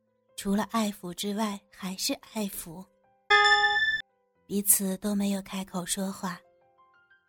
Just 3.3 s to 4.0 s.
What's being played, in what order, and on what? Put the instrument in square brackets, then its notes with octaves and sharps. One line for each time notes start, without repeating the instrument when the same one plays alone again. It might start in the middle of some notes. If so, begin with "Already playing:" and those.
Already playing: [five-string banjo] G#4 [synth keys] A6
[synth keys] A6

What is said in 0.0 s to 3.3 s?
除了爱抚之外，还是爱抚，